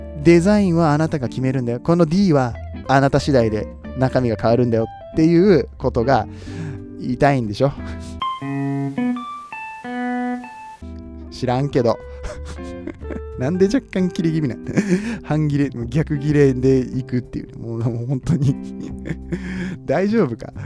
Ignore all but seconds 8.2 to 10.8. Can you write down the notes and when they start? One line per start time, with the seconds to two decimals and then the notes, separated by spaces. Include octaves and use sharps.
8.22 C6
8.42 C#3
8.98 B3
9.16 D6
9.52 A5
9.84 B3
10.44 A5